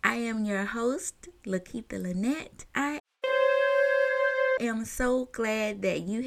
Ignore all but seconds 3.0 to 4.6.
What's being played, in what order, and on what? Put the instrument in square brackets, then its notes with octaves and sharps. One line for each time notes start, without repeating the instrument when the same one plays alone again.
[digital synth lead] C5 [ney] C#5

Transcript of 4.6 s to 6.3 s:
am so glad that you